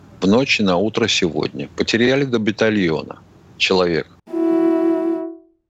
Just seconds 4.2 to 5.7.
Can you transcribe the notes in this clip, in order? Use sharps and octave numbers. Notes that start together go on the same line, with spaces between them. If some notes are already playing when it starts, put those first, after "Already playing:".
E4 F#4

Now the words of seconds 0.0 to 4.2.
в ночь на утро сегодня. Потеряли до батальона человек.